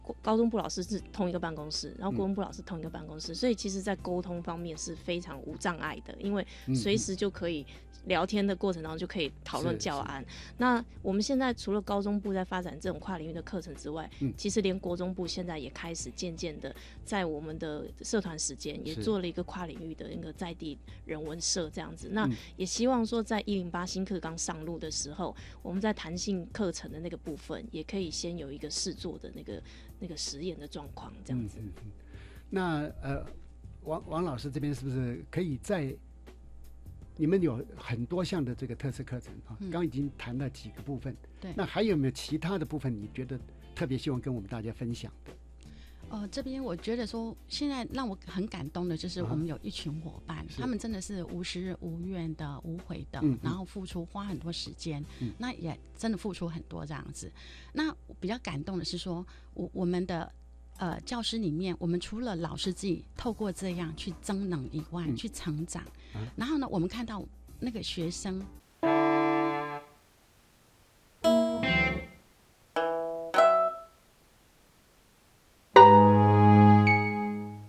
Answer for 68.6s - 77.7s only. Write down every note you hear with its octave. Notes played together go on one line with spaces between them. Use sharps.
D3 E4
A#3 E4
D2 E3 F#3 C4
E3
F#3 C4 E5
G#2 G4 G#4 B4 A#5
C#7